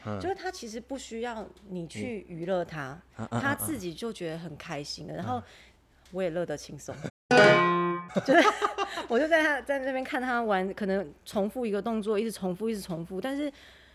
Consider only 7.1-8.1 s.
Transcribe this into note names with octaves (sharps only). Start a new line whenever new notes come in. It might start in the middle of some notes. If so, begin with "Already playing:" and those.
B3
G#3
F3